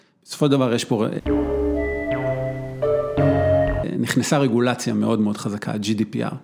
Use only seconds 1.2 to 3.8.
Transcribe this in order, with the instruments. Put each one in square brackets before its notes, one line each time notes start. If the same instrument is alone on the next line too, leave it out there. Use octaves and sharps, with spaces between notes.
[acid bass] C#2 [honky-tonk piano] D4 G#4
[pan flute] E5
[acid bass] C3
[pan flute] A4 [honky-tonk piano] D5
[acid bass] F#2 [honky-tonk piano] C#3 [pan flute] D#5
[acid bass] G1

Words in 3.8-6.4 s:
נכנסה רגולציה מאוד מאוד חזקה, GDPR.